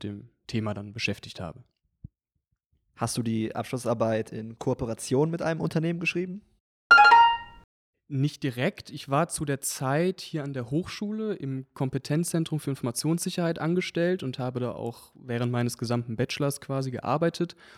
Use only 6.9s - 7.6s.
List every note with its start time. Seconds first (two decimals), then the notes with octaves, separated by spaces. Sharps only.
6.91 F6
6.98 G#5
7.04 F6
7.11 A#5